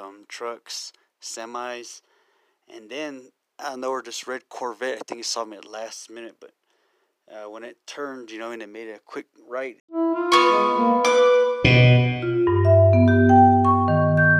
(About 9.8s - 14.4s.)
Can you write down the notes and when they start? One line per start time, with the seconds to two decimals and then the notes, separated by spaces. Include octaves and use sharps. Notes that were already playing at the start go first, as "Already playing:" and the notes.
9.91 E4
10.14 F4
10.32 B3 C#6
10.51 G#3
10.75 A#3
11.05 B4 D6
11.64 B2
12.22 F4
12.47 G2
12.65 E5
12.93 B3
13.08 G4
13.29 G5
13.65 C#6
13.88 D#3
14.17 G6